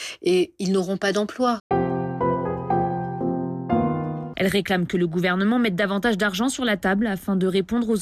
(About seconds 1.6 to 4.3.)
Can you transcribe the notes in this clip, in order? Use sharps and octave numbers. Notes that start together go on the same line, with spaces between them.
C3 F3 C4 G4 G5
C3 F3 C4 B4 B5
G#4 G#5
C3 F3 C4 G4 G5
C3 F3 C4
D#3 B3 F4 F5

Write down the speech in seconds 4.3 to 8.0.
Elle réclame que le gouvernement mette davantage d'argent sur la table afin de répondre aux